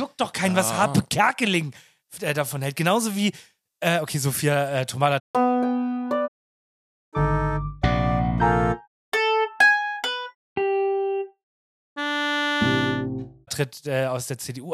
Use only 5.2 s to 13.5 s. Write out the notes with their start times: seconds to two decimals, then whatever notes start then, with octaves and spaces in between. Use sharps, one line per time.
5.35 B3
5.63 G5
6.11 D5
7.15 G#1 D3 D#4 A4 D6
7.83 A#1 C3 D5 F#5
8.40 A#3 F4 A4 G#5 A#5 G6
9.13 A4
9.60 G#5
10.04 B4
10.57 G4
11.98 D4
12.61 A1 C3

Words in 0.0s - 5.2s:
juckt doch keinen, was Harpe Kerkeling äh, davon hält. Genauso wie, äh, okay, Sophia äh, Tomala